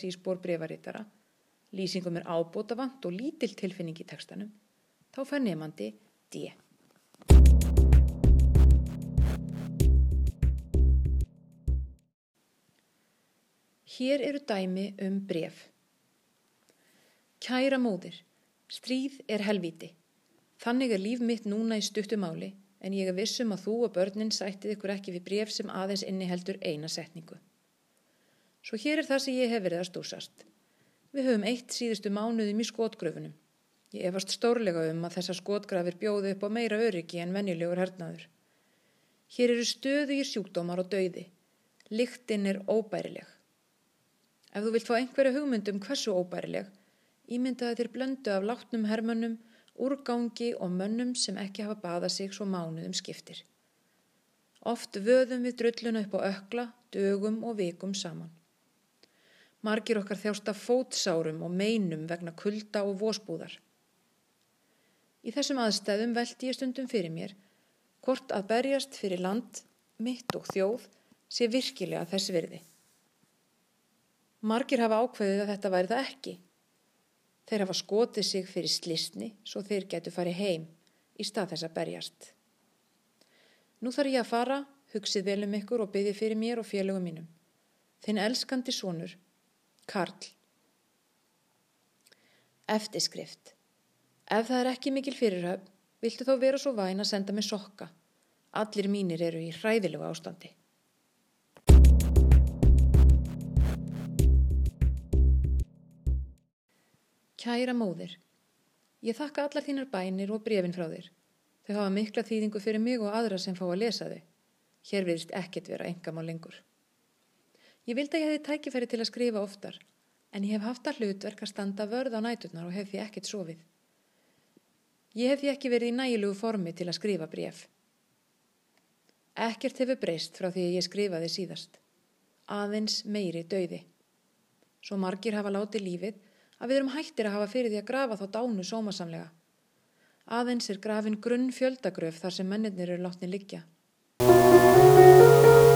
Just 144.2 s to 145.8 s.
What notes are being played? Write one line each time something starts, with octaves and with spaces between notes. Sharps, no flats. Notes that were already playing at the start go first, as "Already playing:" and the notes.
Already playing: B2
F4
F4
C#3 F#4
F#4
A#4
A#4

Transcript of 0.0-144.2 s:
sér í spór breyfarítara, lýsingum er ábótavant og lítill tilfinning í tekstanum, þá fær nefandi D. Hér eru dæmi um bref. Kæra móðir, stríð er helvíti. Þannig er líf mitt núna í stuttumáli en ég er vissum að þú og börnin sættið ykkur ekki við bref sem aðeins inni heldur eina setningu. Svo hér er það sem ég hef verið að stúsast. Við höfum eitt síðustu mánuðum í skotgröfunum. Ég efast stórlega um að þessa skotgrafir bjóðu upp á meira öryggi en venjulegur hernaður. Hér eru stöðu í sjúkdómar og dauði. Liktinn er óbærileg. Ef þú vilt fá einhverja hugmyndum hversu óbærileg, ímyndaði þér blöndu af látnum hermönnum, úrgangi og mönnum sem ekki hafa baða sig svo mánuðum skiptir. Oft vöðum við drulluna upp á ökla, dögum og vikum saman. Margir okkar þjást af fótsárum og meinum vegna kulda og vósbúðar. Í þessum aðstæðum veldi ég stundum fyrir mér hvort að berjast fyrir land, mitt og þjóð sé virkilega þess virði. Margir hafa ákveðið að þetta væri það ekki. Þeir hafa skotið sig fyrir slisni svo þeir getur farið heim í stað þess að berjast. Nú þarf ég að fara, hugsið vel um ykkur og byggði fyrir mér og félögum mínum. Þinn elskandi sonur Karl Eftirskrift Ef það er ekki mikil fyrirhöfn, viltu þá vera svo væn að senda mig sokka. Allir mínir eru í hræðilegu ástandi. Kæra móðir, ég þakka allar þínar bænir og brefin frá þér. Þau hafa mikla þýðingu fyrir mig og aðra sem fá að lesa þau. Hér viðst ekkert vera engam á lengur. Ég vildi að ég hefði tækifæri til að skrifa oftar, en ég hef haft að hlutverk að standa vörð á næturnar og hef því ekkert sofið. Ég hef því ekki verið í nægilugu formi til að skrifa bref. Ekkert hefur breyst frá því að ég skrifaði síðast. Aðeins meiri dauði. Svo margir hafa látið lífið að við erum hættir að hafa fyrir því að grafa þá dánu sómasamlega. Aðeins er grafin grunn fjöldagröf þar sem mennirnir eru látni liggja.